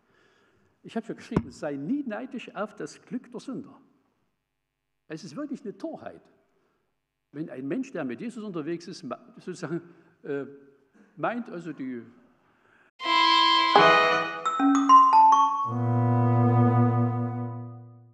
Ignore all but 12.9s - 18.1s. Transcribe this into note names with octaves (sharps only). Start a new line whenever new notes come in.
E4 C6
E3 G#4 D#5 F#5
E6
C#4
D#6
C6
A5
C#6
A#2 B3